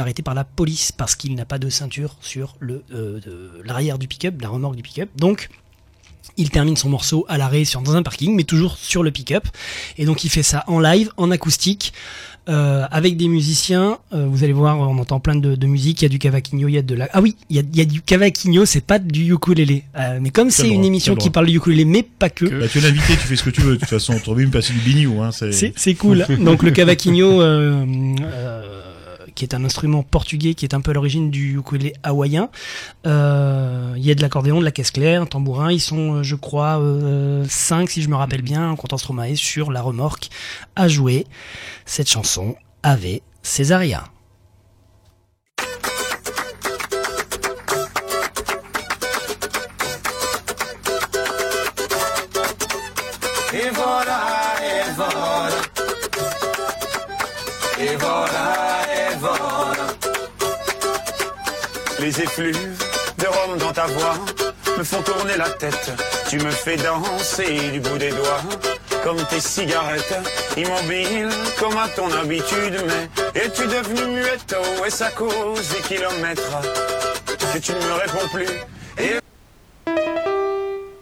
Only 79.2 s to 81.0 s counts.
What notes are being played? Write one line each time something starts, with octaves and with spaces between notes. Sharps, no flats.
E4
D#5
E4
E5
G4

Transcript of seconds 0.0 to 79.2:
arrêter par la police parce qu'il n'a pas de ceinture sur le euh, l'arrière du pick-up, la remorque du pick-up. Donc il termine son morceau à l'arrêt sur dans un parking, mais toujours sur le pick-up. Et donc il fait ça en live, en acoustique, euh, avec des musiciens. Euh, vous allez voir, on entend plein de, de musique. Il y a du cavaquinho, il y a de la. Ah oui, il y a, il y a du cavaquinho, c'est pas du ukulélé. Euh, mais comme c'est une émission qui parle du ukulélé, mais pas que. Bah, tu es l'invité, tu fais ce que tu veux. De toute façon, on trouve me passer du bignou. Hein, c'est cool. Donc le cavaquinho, euh, euh, qui est un instrument portugais, qui est un peu à l'origine du ukulélé hawaïen. Euh, Il y a de l'accordéon, de la caisse claire, un tambourin. Ils sont, euh, je crois, euh, cinq, si je me rappelle bien, en comptant Stromae, sur la remorque à jouer cette chanson Ave Césaria. Et voilà, et Les effluves de Rome dans ta voix me font tourner la tête. Tu me fais danser du bout des doigts. Comme tes cigarettes, immobile comme à ton habitude. Mais es-tu devenu muetto? Et ça cause des kilomètres que tu ne me réponds plus? Et